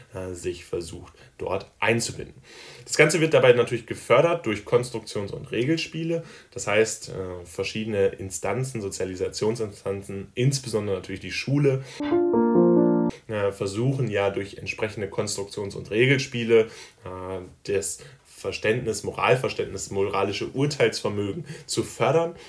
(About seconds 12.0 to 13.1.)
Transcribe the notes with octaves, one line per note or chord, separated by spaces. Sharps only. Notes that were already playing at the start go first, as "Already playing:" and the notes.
Already playing: D4
F4
A#3
F3
D4